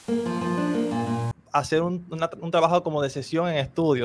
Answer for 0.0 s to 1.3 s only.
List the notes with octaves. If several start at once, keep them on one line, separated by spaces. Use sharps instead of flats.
A#3
F3
F3
D4
A#3
A#2
A#2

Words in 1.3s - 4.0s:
hacer un, un, trabajo como de sesión en estudio.